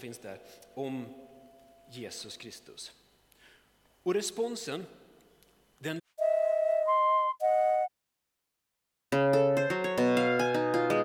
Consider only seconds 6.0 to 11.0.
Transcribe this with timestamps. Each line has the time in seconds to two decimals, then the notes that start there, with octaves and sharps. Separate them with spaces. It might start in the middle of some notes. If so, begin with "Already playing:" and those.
6.19 D#5 E5
6.86 C6
7.41 D#5 F#5
9.12 C#3
9.33 A4
9.57 C5
9.70 F#3
9.84 C#5
9.98 B2
10.17 F5
10.39 G#5
10.54 D#4
10.74 F4
10.90 G#3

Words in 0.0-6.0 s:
finns där, om Jesus Kristus. Och responsen, den